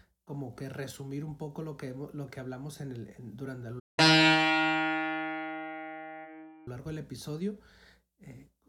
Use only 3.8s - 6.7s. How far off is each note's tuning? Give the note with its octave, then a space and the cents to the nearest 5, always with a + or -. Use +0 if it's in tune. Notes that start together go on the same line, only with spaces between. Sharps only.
D#3 +25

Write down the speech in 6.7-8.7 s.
largo del episodio. Eh,